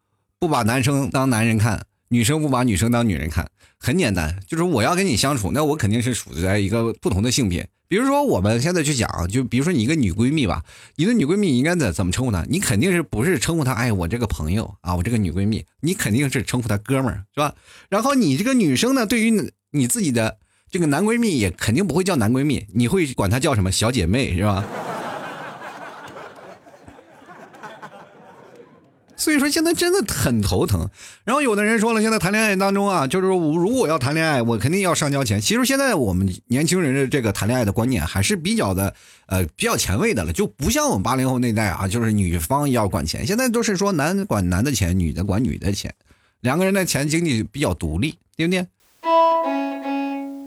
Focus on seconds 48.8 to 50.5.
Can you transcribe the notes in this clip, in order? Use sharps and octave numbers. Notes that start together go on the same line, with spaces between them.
E4
C#4
C#4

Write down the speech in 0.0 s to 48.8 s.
不把男生当男人看，女生不把女生当女人看。很简单，就是我要跟你相处，那我肯定是处在一个不同的性别。比如说，我们现在去讲，就比如说你一个女闺蜜吧，你的女闺蜜应该怎怎么称呼她？你肯定是不是称呼她？哎，我这个朋友啊，我这个女闺蜜，你肯定是称呼她哥们儿，是吧？然后你这个女生呢，对于你自己的这个男闺蜜，也肯定不会叫男闺蜜，你会管她叫什么？小姐妹，是吧？所以说现在真的很头疼，然后有的人说了，现在谈恋爱当中啊，就是如果要谈恋爱，我肯定要上交钱。其实现在我们年轻人的这个谈恋爱的观念还是比较的，呃，比较前卫的了，就不像我们八零后那代啊，就是女方要管钱，现在都是说男管男的钱，女的管女的钱，两个人的钱经济比较独立，对不对？